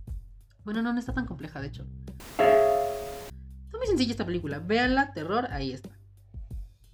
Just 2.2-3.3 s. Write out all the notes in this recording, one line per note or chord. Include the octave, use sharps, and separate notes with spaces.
G#4 C#5 E5 F5